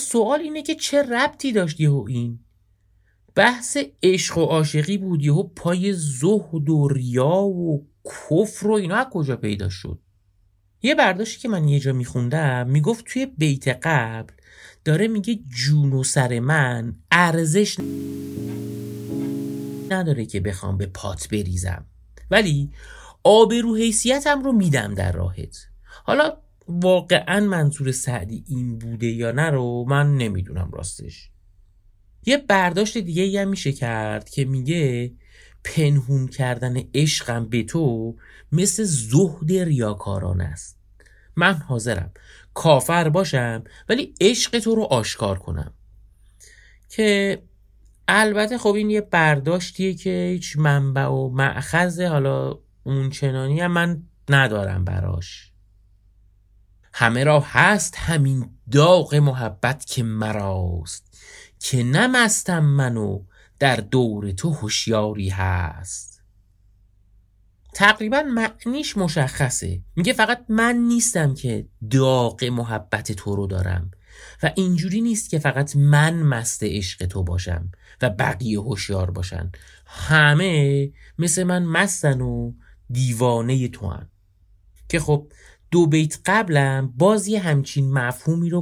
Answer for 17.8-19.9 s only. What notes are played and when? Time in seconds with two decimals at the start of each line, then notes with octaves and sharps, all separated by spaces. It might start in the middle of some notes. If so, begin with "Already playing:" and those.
Already playing: F#2 C#3 G#3 C#4 E4
18.35 A#2 G#3 C#4 E4
19.08 C#3 G#3 C#4 E4